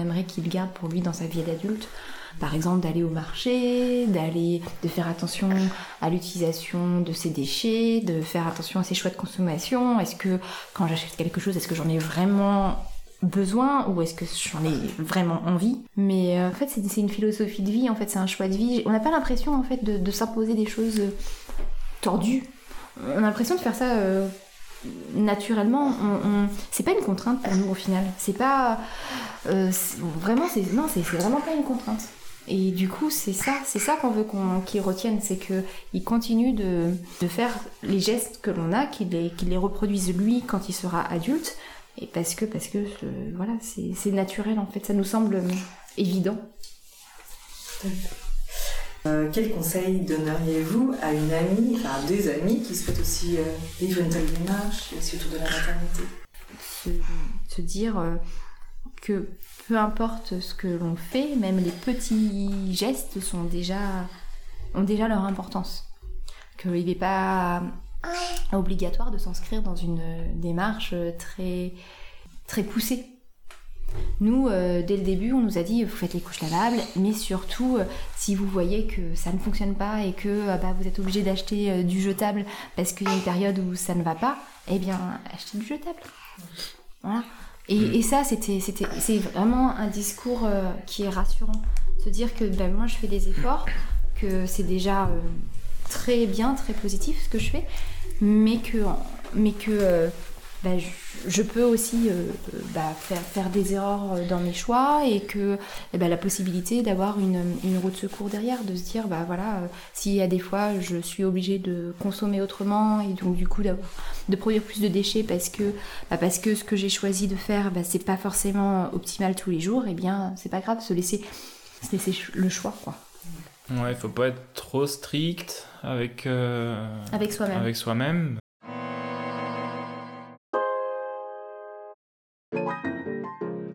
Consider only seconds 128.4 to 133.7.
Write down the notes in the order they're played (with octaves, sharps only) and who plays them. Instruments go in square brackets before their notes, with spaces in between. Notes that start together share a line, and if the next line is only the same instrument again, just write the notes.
[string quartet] A#2 E3 B3 C#5 G5 C6
[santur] G#4 C5 D#5
[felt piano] D3 F3 A#3 C#5 A5 D#7
G#5 B5 D#6 G6 A#6
F#1 F2 E4 A#6
A#2 D3 G3
A5 C6
A#2 C#3 F3 G#3 A#3